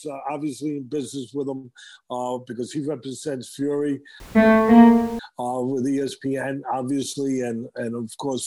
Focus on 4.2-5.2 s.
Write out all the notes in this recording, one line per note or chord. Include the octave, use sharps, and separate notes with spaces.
A3
A#3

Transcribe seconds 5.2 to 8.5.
uh, with ESPN, obviously, and and of course